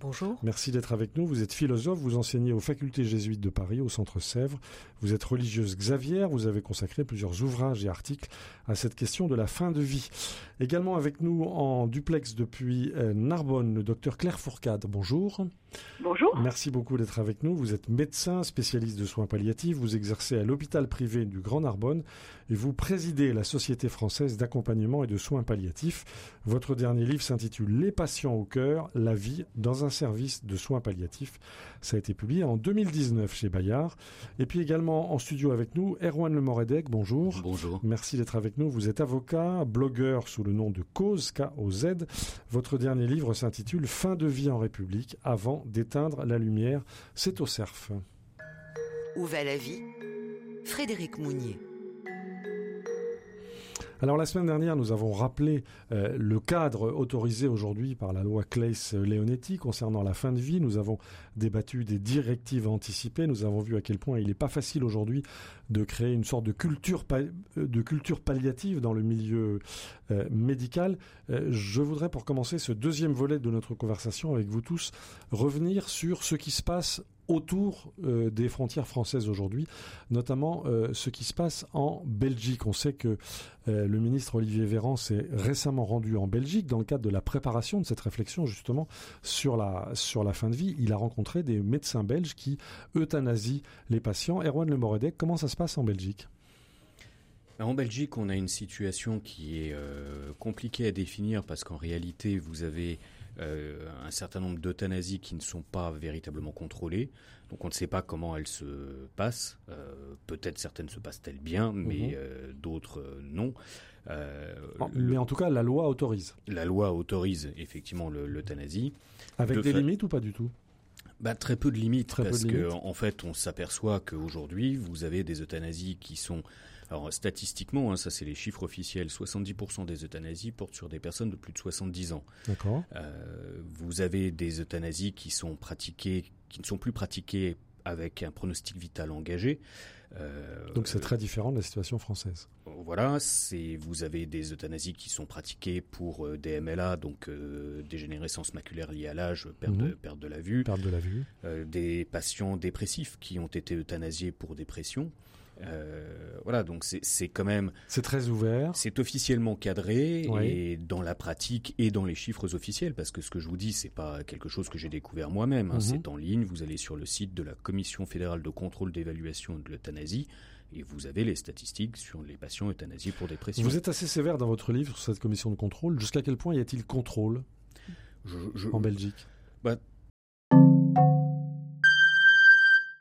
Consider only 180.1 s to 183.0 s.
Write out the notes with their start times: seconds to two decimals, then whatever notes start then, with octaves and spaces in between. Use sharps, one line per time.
180.51 D3 F3 C4
180.96 D3 F#5
181.84 G6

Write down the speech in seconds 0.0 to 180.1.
Bonjour. Merci d'être avec nous. Vous êtes philosophe, vous enseignez aux facultés jésuites de Paris, au Centre Sèvres. Vous êtes religieuse Xavier, vous avez consacré plusieurs ouvrages et articles à cette question de la fin de vie. Également avec nous en duplex depuis euh, Narbonne, le docteur Claire Fourcade, bonjour. Bonjour. Merci beaucoup d'être avec nous. Vous êtes médecin, spécialiste de soins palliatifs. Vous exercez à l'hôpital privé du Grand Narbonne et vous présidez la Société française d'accompagnement et de soins palliatifs. Votre dernier livre s'intitule Les patients au cœur, la vie dans un service de soins palliatifs. Ça a été publié en 2019 chez Bayard. Et puis également en studio avec nous, Erwan Lemoredec. Bonjour. Bonjour. Merci d'être avec nous. Vous êtes avocat, blogueur sous le nom de Cause, K-O-Z. Votre dernier livre s'intitule Fin de vie en République avant d'éteindre la lumière. C'est au cerf. Où va la vie? Frédéric Mounier. Alors la semaine dernière, nous avons rappelé euh, le cadre autorisé aujourd'hui par la loi Claes-Leonetti concernant la fin de vie. Nous avons débattu des directives anticipées. Nous avons vu à quel point il n'est pas facile aujourd'hui de créer une sorte de culture, euh, de culture palliative dans le milieu euh, médical. Je voudrais, pour commencer ce deuxième volet de notre conversation avec vous tous, revenir sur ce qui se passe autour euh, des frontières françaises aujourd'hui, notamment euh, ce qui se passe en Belgique. On sait que euh, le ministre Olivier Véran s'est récemment rendu en Belgique dans le cadre de la préparation de cette réflexion justement sur la fin de vie. Il a rencontré des médecins belges qui euthanasient les patients. Erwan Le Moredec, comment ça se passe en Belgique? En Belgique, on a une situation qui est euh, compliquée à définir parce qu'en réalité, vous avez euh, un certain nombre d'euthanasies qui ne sont pas véritablement contrôlées. Donc on ne sait pas comment elles se passent. Euh, Peut-être certaines se passent-elles bien, mais euh, d'autres euh, non. Euh, En- le- Mais en tout cas, la loi autorise. la loi autorise effectivement le- l'euthanasie. Avec De des limites ou pas du tout? Bah, très peu de limites, Très parce de que limites. en fait, on s'aperçoit qu'aujourd'hui, vous avez des euthanasies qui sont, alors statistiquement, hein, ça c'est les chiffres officiels, 70% des euthanasies portent sur des personnes de plus de 70 ans. D'accord. Euh, vous avez des euthanasies qui sont pratiquées, qui ne sont plus pratiquées avec un pronostic vital engagé. Euh, Donc c'est très différent de la situation française. voilà, c'est vous avez des euthanasies qui sont pratiquées pour euh, des MLA, donc euh, dégénérescence maculaire liée à l'âge, perte, de, Mhm. perte de la vue, Perte de la vue. euh, des patients dépressifs qui ont été euthanasiés pour dépression. Euh, voilà, donc c'est quand même C'est très ouvert. c'est officiellement cadré Oui. et dans la pratique et dans les chiffres officiels parce que ce que je vous dis c'est pas quelque chose que j'ai découvert moi-même, hein, Mhm. c'est en ligne. Vous allez sur le site de la Commission fédérale de contrôle d'évaluation de l'euthanasie et vous avez les statistiques sur les patients euthanasiés pour dépression. Vous êtes assez sévère dans votre livre sur cette commission de contrôle. Jusqu'à quel point y a-t-il contrôle Je- je- en Belgique Bah,